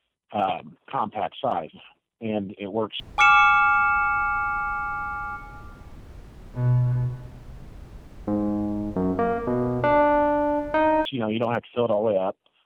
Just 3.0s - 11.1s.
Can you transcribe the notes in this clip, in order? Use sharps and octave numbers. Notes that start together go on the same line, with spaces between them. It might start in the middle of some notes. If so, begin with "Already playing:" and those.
G#5 D6 F6 C#7 E7
B2
G#2
F#2
A#3
B2
D4
D#4